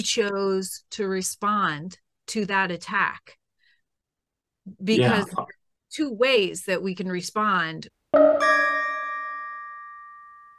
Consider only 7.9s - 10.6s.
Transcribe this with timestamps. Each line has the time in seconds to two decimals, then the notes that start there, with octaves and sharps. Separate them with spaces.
8.14 D4 D#5
8.40 D6 G#6 A#6